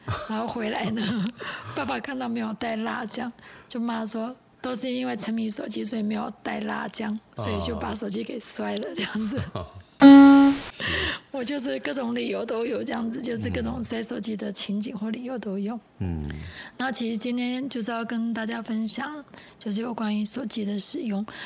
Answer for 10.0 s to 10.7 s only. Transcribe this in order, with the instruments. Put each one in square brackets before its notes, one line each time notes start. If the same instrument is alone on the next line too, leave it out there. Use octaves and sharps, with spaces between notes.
[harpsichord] C#4